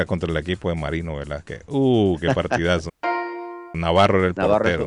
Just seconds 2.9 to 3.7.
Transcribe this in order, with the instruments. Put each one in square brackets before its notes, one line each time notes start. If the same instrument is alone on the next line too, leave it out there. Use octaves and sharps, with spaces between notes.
[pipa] F4 A#4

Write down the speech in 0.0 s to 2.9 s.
contra el equipo de Marino Velázquez. Uh, qué partidazo.